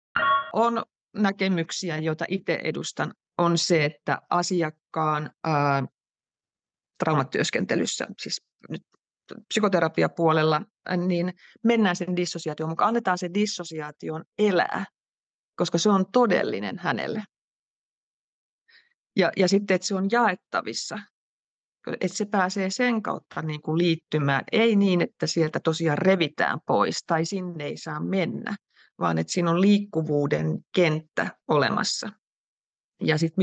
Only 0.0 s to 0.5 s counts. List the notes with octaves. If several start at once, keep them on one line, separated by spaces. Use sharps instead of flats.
D#5 C#6 F6